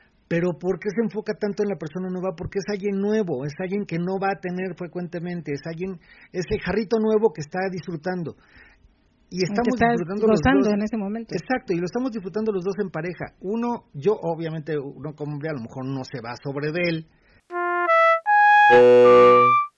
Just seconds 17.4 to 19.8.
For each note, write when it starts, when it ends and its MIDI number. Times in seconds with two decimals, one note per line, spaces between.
17.52 17.83 65
17.87 18.15 76
18.28 18.78 80
18.71 19.50 47
19.06 19.63 86